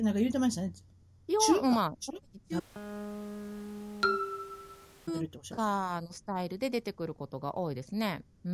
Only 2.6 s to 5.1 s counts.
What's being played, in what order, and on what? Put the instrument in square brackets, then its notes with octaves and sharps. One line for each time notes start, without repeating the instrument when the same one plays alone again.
[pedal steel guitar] G#3
[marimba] G4 [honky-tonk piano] E6 [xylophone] F6